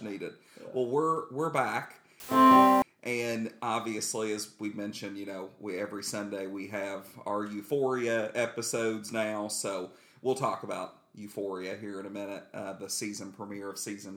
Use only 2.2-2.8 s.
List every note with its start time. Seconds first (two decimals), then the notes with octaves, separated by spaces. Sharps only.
2.31 A3 C4
2.51 G3